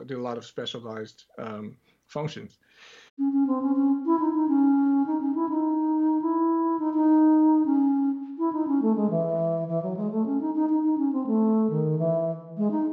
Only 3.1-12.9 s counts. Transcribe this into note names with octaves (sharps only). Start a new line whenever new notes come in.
C#4
C#4
C4
C#4
C#4
E4
D#4
D#4
C#4
D#4
C#4
E4
D#4
E4
D#4
D#4
C#4
E4
D#4
C#4
A3
G#3
E3
E3
F#3
G#3
A3
C#4
D#4
D#4
D#4
D#4
C#4
C4
A3
D#3
E3
G#3
D#4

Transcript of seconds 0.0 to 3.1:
I did a lot of specialized um, functions.